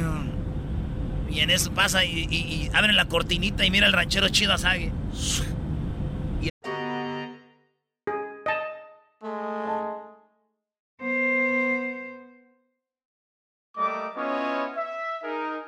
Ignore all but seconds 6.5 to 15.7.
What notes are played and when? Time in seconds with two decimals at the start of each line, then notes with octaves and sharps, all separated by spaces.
6.64 D3 B3 F#4 G4 D#5 F#5 A#5
8.07 G#4
8.46 D#5 A5
9.23 G#3 A3
9.65 D#5 A5
11.01 B3 C5
13.77 G3 A3 A#3 D#5 D6
14.16 B3 C#4 E4 F4 C#5 D#5
14.76 E5
15.23 D#4 G#4 A#4